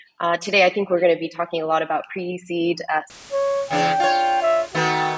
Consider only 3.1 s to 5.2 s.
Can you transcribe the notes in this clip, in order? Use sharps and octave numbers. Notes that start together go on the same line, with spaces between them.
C#5
E2 C#3 D4 G5
F4 C#5
E5
D#3 A3 B3 F#4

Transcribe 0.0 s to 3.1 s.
Uh, today, I think we're going to be talking a lot about pre seed, uh,